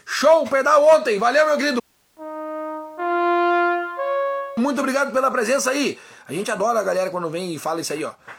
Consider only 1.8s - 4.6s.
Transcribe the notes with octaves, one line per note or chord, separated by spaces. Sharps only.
D#4
F4
C#5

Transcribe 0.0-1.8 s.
Show pedal ontem. Valeu, meu querido.